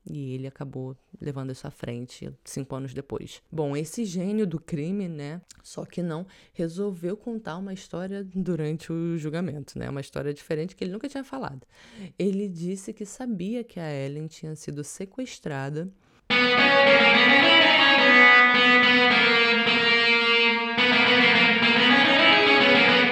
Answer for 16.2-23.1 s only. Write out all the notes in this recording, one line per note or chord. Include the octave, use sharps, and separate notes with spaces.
B3
C#4
A#3
A#3
B3
C#4
E4
D#4
D#4
C#4
B3
B3
B3
A#3
A#3
B3
A#3
B3
A#3
A#3
A#3
B3
C#4
D#4
E4
G#4
C#4
B3
A#3
B3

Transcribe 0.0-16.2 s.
e ele acabou levando isso à frente cinco anos depois. Bom, esse gênio do crime, né, só que não resolveu contar uma história durante o julgamento, né, uma história diferente que ele nunca tinha falado. Ele disse que sabia que a Ellen tinha sido sequestrada